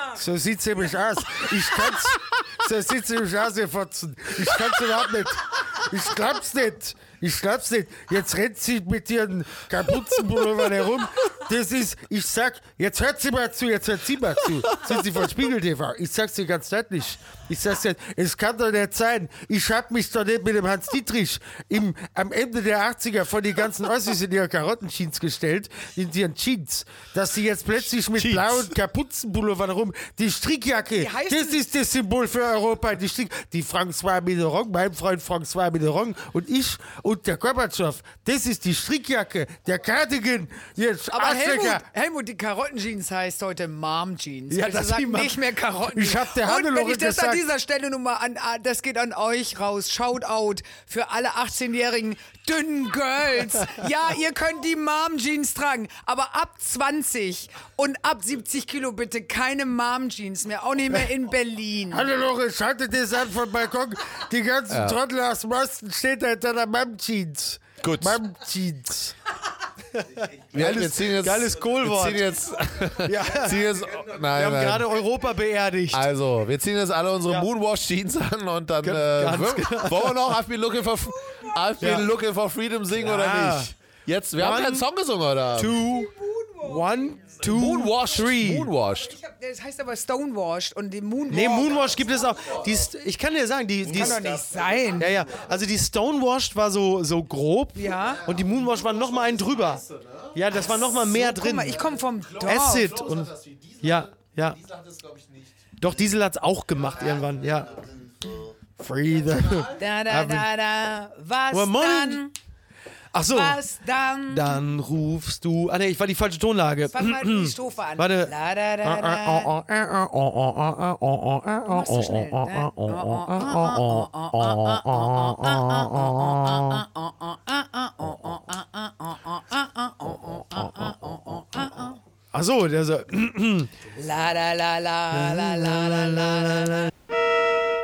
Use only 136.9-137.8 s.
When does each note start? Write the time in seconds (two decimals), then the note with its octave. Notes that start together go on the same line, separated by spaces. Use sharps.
137.11 A#4 E5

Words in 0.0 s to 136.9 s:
So sieht's nämlich aus. Ich kann's. So sieht's nämlich aus, ihr Fotzen. Ich kann's überhaupt nicht. Ich glaub's nicht. Ich glaub's nicht. Jetzt rennt sie mit ihren Kapuzenpullovern herum. Das ist, ich sag, jetzt hört sie mal zu, jetzt hört sie mal zu. Sind Sie von Spiegel TV? Ich sag's dir ganz deutlich. Ich sag's dir, es kann doch nicht sein. Ich hab mich doch nicht mit dem Hans Dietrich im, am Ende der 80er von den ganzen Ossis in ihre Karottenjeans gestellt, in ihren Jeans, dass sie jetzt plötzlich mit Jeans. blauen Kapuzenpullovern rum, die Strickjacke, das ist das Symbol für Europa, die Strick, die François Mitterrand, mein Freund François Mitterrand und ich und der Gorbatschow, das ist die Strickjacke, der Cardigan, jetzt Aber Arschlöcher. Helmut, Helmut, die Karottenjeans heißt heute Mom Jeans. Ja, das sagt Mom- nicht mehr Karotten. Ich hab der Und wenn Hannelore ich das an gesagt- dieser Stelle nun mal an, an, das geht an euch raus. Shoutout für alle 18-jährigen dünnen Girls. Ja, ihr könnt die Mom Jeans tragen, aber ab 20 und ab 70 Kilo bitte keine Mom Jeans mehr, auch nicht mehr in Berlin. Hannelore, schaltet das an vom Balkon. Die ganzen Trottel aus dem Osten stehen da hinter der Mom-Jeans. Gut. Mom-Jeans. Wir, wir ziehen jetzt, geiles Kohlwort. Wir ziehen jetzt, Ja. ziehen jetzt nein, Wir haben nein. gerade Europa beerdigt. Also, wir ziehen jetzt alle unsere Ja. Moonwash-Jeans an und dann äh, ganz wollen, genau. wollen wir noch I've been looking for, I've been Ja. looking for freedom singen oder nicht? Jetzt, wir haben One, keinen Song gesungen, oder? Two, One, two, Moonwashed. three. Moonwashed. Ich hab, das heißt aber Stonewashed und die Moonwalk. Nee, Moonwash gibt es auch. Die ich kann dir sagen, die, die kann doch nicht sein. Ja, ja. Also die Stonewashed war so, so grob. Ja. Und die Moonwash war noch mal ein drüber. Ja, das war noch mal mehr Guck drin. mal, ich komme vom Dorf. Acid und ja, ja. Doch Diesel hat's auch gemacht irgendwann. Ja. Free the. Da, da, da, da. Was moin. dann? Ach so. Was dann? Dann rufst du. Ah nee, ich war die falsche Tonlage. Fang mal die Strophe an. Warte. La, da, da, da. Ne? Ach so, der so. La, la, la, la, la, la, la, la, la.